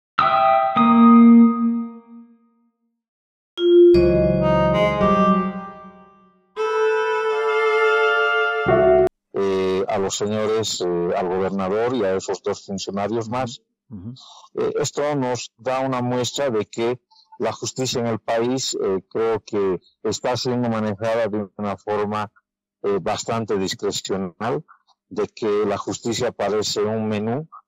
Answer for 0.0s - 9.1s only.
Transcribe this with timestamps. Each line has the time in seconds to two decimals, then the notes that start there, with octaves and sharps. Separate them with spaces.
0.19 E5 G5 D#6 E6
0.76 A#3 D#6
3.58 F4
3.94 C#2 E3 F#3 C5 D#5
4.40 D#4
4.73 G#3
5.01 F#3 G3 G4
6.57 A4 B4 G5 B5
7.32 D5 F5
8.66 C2 F#4 E5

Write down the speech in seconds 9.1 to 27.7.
eh, a los señores, eh, al gobernador y a esos dos funcionarios más. Eh, esto nos da una muestra de que la justicia en el país creo que está siendo manejada de una forma bastante discrecional, de que la justicia parece un menú